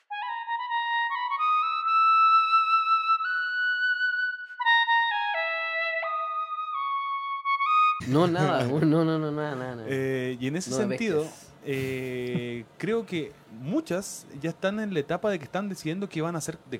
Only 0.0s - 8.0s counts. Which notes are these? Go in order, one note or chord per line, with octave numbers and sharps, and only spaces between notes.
G#5
B5
A#5
A#5
B5
A#5
C#6
B5
C#6
D#6
E6
E6
E6
F#6
B5
A#5
A#5
G#5
E5
D#6
C#6
C#6
C#6
D#6